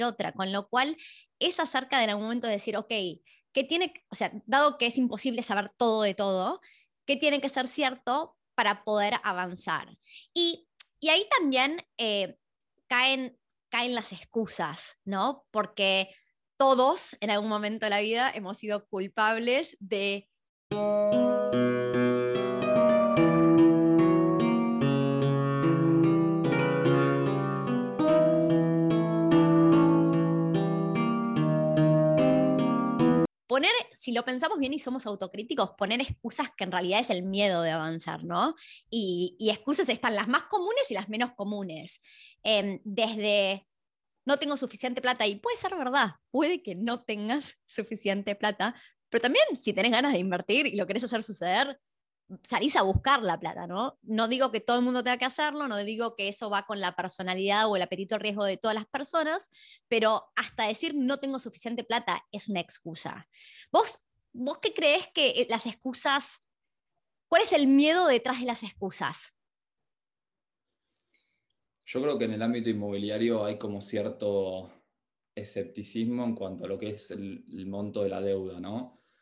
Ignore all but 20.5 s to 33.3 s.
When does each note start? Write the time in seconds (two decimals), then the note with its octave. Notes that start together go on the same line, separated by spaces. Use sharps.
20.71 G#3
21.12 B3
21.53 B2
21.94 B2
22.35 G3 E5
22.62 D#5
22.76 A#3
22.89 D5
23.17 E3 D5
23.58 E3
23.99 F#3 C#5
24.40 A#3
24.81 C#3
25.22 C#3
25.63 E3
26.03 G3
26.44 C#3 B4
26.52 A#4
26.59 B4
26.85 C#3 F4
27.26 G3
27.67 B3
27.99 D#4
28.08 E3 E4
28.50 E3
28.90 A3 E4
29.31 E3 D4
29.72 A3 C#4
30.13 E3
30.54 G3
30.95 A#3
31.36 D#3
31.77 D#3
32.17 G3 C4
32.59 A#3
32.99 E3 B3